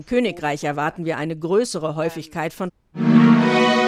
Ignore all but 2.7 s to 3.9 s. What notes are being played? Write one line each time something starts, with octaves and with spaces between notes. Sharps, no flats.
D#3 F#3 A3 A#3
F#4 B4 D#5 F#5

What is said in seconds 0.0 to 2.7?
Königreich erwarten wir eine größere Häufigkeit von